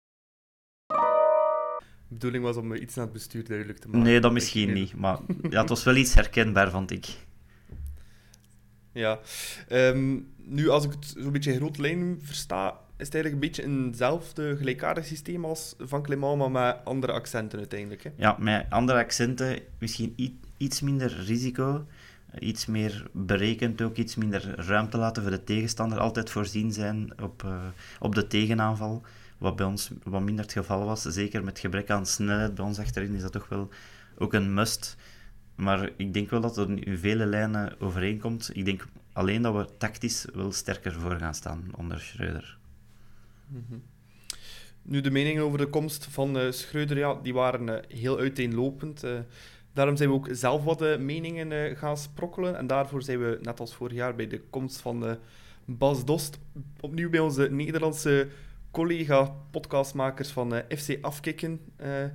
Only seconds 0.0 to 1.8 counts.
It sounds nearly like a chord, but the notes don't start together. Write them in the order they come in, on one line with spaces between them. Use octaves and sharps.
D#5 D5 A#5 B4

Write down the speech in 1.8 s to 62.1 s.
bedoeling was om iets naar het bestuur duidelijk te maken. Nee, dat misschien niet. Maar ja, het was wel iets herkenbaar, vond ik. Ja. Um, nu, als ik het zo'n beetje groot lijn versta, het eigenlijk een beetje eenzelfde gelijkaardig systeem als van Clement, maar met andere accenten uiteindelijk. Hè? Ja, met andere accenten, misschien iets minder risico, iets meer berekend ook, iets minder ruimte laten voor de tegenstander, altijd voorzien zijn op, uh, op de tegenaanval, wat bij ons wat minder het geval was. Zeker met gebrek aan snelheid bij ons achterin is dat toch wel ook een must. Maar ik denk wel dat het in vele lijnen overeenkomt. Ik denk alleen dat we tactisch wel sterker voor gaan staan onder Schreuder. -hmm. Nu, de meningen over de komst van uh, Schreuder, ja, die waren uh, heel uiteenlopend. Uh, daarom zijn we ook zelf wat meningen gaan sprokkelen. En daarvoor zijn we, net als vorig jaar, bij de komst van Bas Dost, opnieuw bij onze Nederlandse collega-podcastmakers van FC Afkikken.